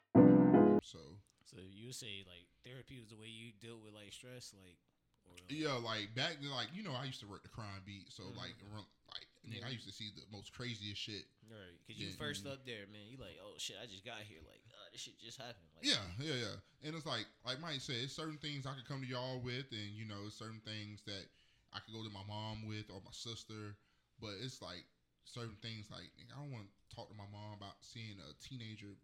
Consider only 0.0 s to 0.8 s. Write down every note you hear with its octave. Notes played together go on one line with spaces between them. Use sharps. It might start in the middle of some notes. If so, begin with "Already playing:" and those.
C2 C3 F3 B3 D4
G#2 G#3 B3 F4 B4